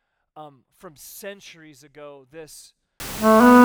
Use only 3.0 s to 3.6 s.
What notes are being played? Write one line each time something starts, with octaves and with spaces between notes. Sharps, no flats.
A3
B3